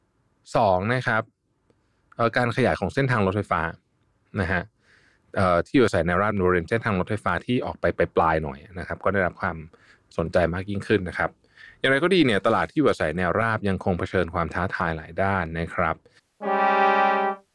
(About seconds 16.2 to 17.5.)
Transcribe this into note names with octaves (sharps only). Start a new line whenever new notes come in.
G3 G#3 C#4 G4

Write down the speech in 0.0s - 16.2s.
สองนะครับการขยายของเส้นทางรถไฟฟ้านะฮะที่อยู่อาศัยแนวราบบริเวณเส้นทางรถไฟฟ้าที่ออกไปปลายๆหน่อยนะครับ ก็ได้รับความสนใจมากยิ่งขึ้นนะครับอย่างไรก็ดีเนี่ยตลาดที่อยู่อาศัยแนวราบยังคงเผชิญความท้าทายหลายด้านนะครับ